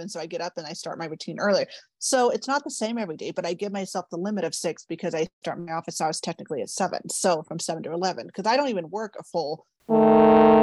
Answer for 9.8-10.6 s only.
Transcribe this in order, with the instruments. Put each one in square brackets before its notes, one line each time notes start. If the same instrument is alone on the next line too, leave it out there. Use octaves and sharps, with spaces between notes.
[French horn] D#3 [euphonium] A3